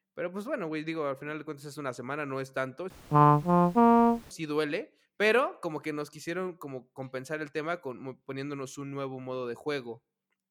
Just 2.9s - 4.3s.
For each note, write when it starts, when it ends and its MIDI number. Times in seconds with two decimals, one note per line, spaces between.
3.13 3.35 50
3.45 3.66 53
3.76 4.12 58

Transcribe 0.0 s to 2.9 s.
Pero pues bueno, güey, digo, al final de cuentas es una semana, no es tanto,